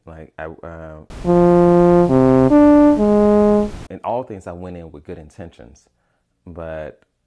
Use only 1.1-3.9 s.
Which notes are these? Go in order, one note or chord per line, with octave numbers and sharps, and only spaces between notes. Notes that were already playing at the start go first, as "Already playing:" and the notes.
F3
C3
D4
G#3